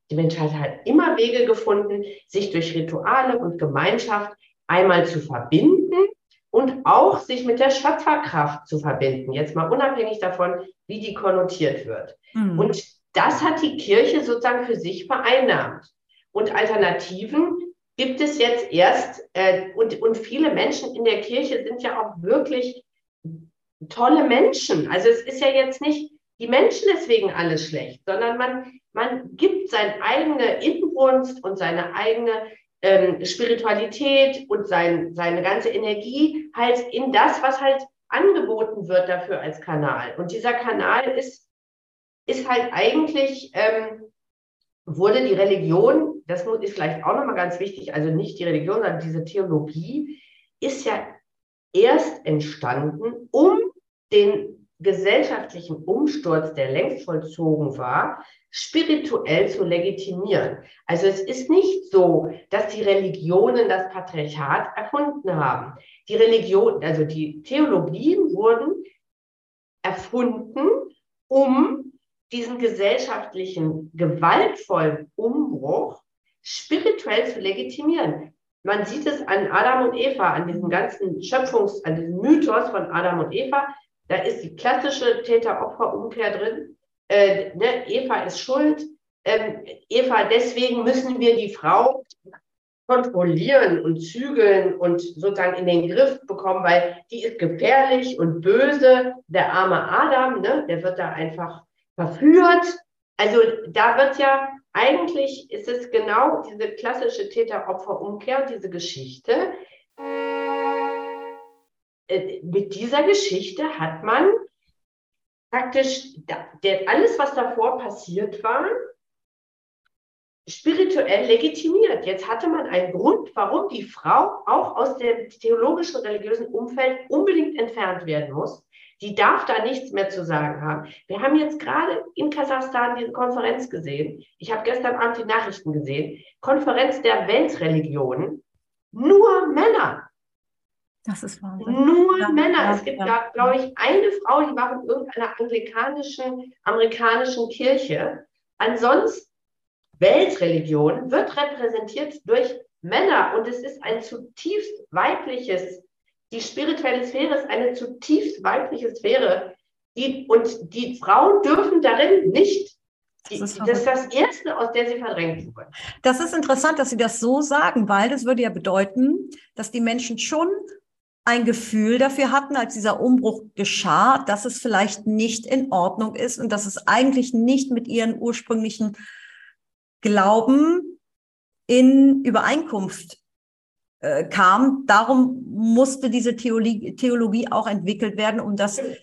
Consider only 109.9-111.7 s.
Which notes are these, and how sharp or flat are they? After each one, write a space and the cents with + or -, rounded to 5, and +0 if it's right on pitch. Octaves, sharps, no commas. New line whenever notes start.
C#4 +0 A#4 -5